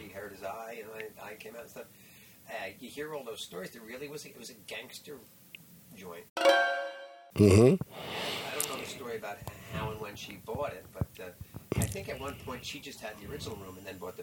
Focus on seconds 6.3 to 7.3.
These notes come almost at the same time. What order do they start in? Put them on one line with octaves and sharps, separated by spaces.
E5 F5 C#5 G5